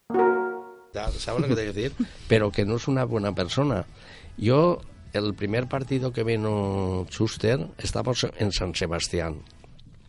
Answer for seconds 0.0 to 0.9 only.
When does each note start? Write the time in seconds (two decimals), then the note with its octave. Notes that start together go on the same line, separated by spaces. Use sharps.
0.10 A#3
0.14 F#4
0.19 A#4